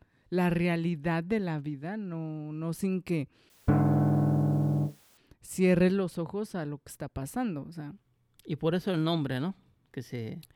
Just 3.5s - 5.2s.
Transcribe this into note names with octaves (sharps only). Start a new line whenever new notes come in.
G#2 D3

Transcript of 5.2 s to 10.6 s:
cierres los ojos a lo que está pasando, o sea. y por eso el nombre, ¿no? Que se,